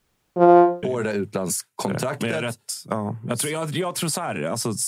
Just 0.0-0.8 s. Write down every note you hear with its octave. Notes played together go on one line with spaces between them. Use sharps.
F3